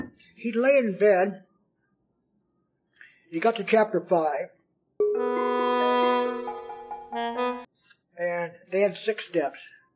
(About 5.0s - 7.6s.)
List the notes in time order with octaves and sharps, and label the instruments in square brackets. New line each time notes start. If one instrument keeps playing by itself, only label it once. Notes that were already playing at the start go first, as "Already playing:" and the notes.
Already playing: [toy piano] G#4
[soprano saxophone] B3 [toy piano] A#4
[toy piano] F#4
F#4
D#5
F#4
A#4
G#5
G#5
G#5
[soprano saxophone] A#3 [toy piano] G#5
[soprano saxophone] B3 [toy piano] D5